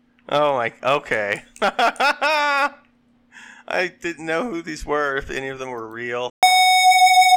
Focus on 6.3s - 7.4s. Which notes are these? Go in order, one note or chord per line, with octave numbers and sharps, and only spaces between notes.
F#5